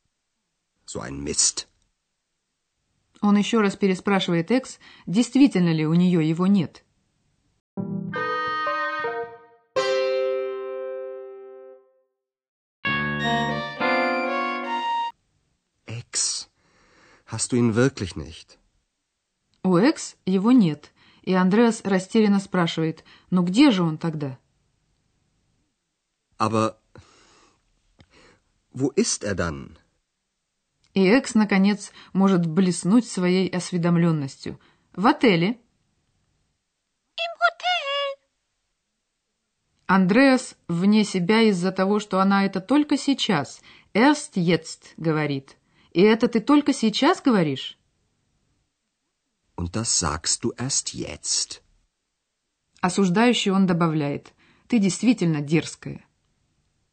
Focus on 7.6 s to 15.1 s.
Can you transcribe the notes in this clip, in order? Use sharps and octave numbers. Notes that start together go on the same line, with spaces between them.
A#2 E3 G3
D#4 A4 B4 G6
D5 C6
A#4 F5
C4 G4 C5
D2 G#2 C#5
A#3 A#6
D5
B3 C4 D4 F4 D7
C#5
A#5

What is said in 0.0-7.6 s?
So ein Mist. Он еще раз переспрашивает Экс, действительно ли у нее его нет.